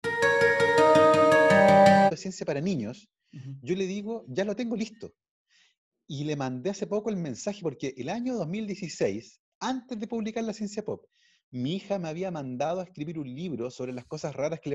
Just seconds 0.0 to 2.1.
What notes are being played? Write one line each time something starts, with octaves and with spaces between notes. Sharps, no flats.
A#4
C#5
A#4
A#4
D#4
D#4
D#4
C#5
G3
G3
G3